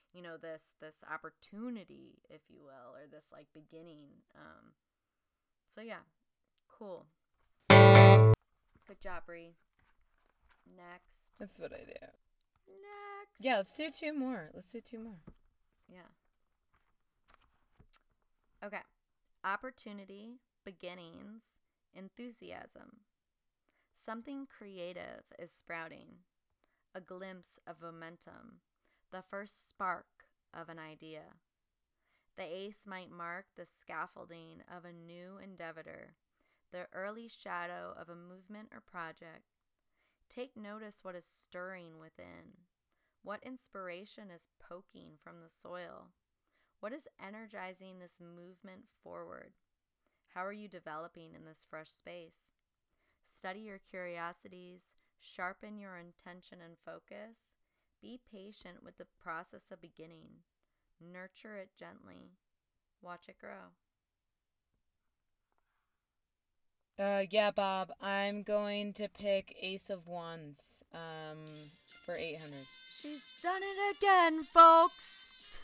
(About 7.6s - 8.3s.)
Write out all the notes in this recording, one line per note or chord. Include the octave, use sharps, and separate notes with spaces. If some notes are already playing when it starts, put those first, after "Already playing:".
A2 G3
A2